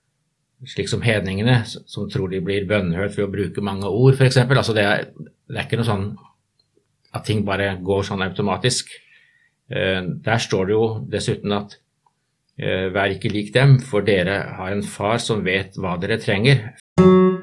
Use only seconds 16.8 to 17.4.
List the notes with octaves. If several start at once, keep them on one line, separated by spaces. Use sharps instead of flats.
F#3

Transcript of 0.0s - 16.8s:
slik som hedningene, som tror de blir bønnhørt ved å bruke mange ord, f.eks. Altså det, er, det er ikke noe sånn at ting bare går sånn automatisk. Eh, der står det jo dessuten at eh, vær ikke lik dem, for dere har en far som vet hva dere trenger,